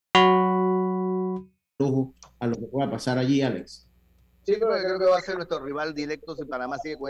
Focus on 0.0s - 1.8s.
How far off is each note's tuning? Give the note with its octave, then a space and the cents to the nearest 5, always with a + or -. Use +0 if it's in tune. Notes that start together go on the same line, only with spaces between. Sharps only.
F#3 +10 F#4 +0 B5 +0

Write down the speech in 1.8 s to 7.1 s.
ojo a lo que pueda pasar allí, Alex. Sí, creo, que- creo que va a ser nuestro rival directo si Panamá sigue con